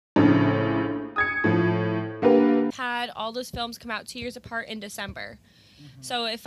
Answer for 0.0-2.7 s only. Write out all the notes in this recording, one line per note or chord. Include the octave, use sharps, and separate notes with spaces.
A#1 A2 C#3
D#6 G#6 C#7
A2 F3
D3 A#3 G4 B4